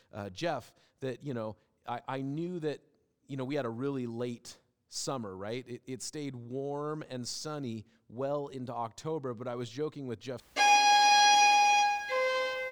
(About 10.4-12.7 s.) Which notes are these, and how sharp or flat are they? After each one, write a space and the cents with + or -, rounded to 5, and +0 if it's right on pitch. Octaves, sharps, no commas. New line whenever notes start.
G#5 -15
C5 -20